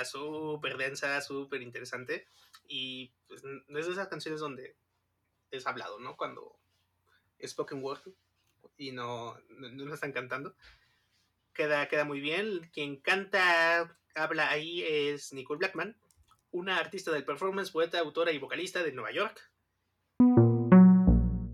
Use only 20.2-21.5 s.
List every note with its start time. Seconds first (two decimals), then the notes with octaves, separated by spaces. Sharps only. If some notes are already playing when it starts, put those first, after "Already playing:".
Already playing: B3
20.37 A#2
20.72 F#3
21.07 A#1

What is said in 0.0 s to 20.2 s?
súper densa, súper interesante. Y pues, es de esas canciones donde es hablado, ¿no? Cuando es spoken word y no, no, lo están cantando. Queda, queda muy bien. Quien canta, habla ahí es Nicole Blackman, una artista del performance, poeta, autora y vocalista de Nueva York.